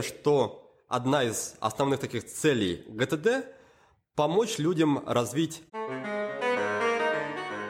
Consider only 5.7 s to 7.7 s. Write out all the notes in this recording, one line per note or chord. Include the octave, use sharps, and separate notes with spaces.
A3
C3
G#3
C#3
B3
G#2
A#3
D#4
D3
F#4
G#2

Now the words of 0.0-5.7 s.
что одна из основных таких целей ГТД помочь людям развить